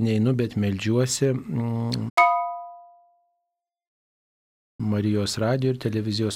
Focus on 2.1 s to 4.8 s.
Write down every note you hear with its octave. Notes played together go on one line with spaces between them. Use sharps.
F5 B5 D#6 C#7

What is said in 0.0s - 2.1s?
neinu, bet melžiuosi mm,